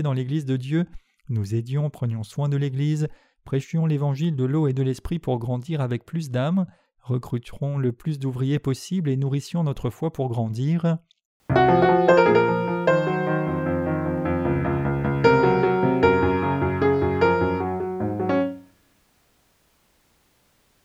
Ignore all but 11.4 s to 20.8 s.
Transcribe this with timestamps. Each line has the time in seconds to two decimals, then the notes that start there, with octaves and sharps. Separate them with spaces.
11.50 C2
11.56 F#4
11.68 F3
11.82 F#4
11.89 F3
12.08 F3 C5
12.17 A#4
12.26 A#2 G#4
12.35 A#4
12.48 F3
12.67 F3
12.87 D#3 C5
13.07 F#3
13.27 D#3
13.46 F2
13.66 F2
13.86 D#3
14.05 F2
14.25 F2
14.45 C#2
14.64 C#2
14.85 C#2
15.04 C#2
15.24 C3 A#4
15.43 F#3
15.63 F#3
15.83 C3
16.02 F#2 A#4
16.22 F#2
16.42 C#3
16.61 F#2
16.81 C#3 G#4
17.02 F#2
17.21 F3 A#4
17.41 F#2
17.60 F#3
17.80 F#3
18.00 G#2
18.20 F#3
18.29 C#4